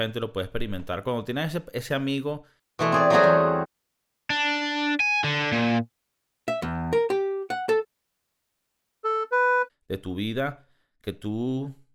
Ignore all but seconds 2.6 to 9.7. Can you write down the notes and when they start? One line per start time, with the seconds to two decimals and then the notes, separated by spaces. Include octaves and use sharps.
2.79 B2 E3 A3 C6
2.92 C4 G#4 D5
3.10 F#3 G3 A3 C4 F#4 G#4
3.24 E2
4.30 D4
5.00 G#5
5.24 D3
5.52 A#2
6.48 E5
6.62 E2
6.93 A#4
7.10 G4
7.50 F#5
7.69 A4
9.04 A4
9.32 B4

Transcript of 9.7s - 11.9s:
de tu vida que tú